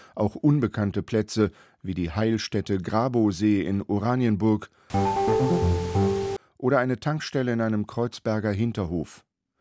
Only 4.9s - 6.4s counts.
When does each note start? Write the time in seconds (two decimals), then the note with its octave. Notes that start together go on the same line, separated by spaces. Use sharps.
4.94 G2 G5
5.05 A5
5.16 G4 G5
5.27 A2 A4 A5
5.40 C3
5.50 F3
5.62 F2
5.95 G2 G4 G5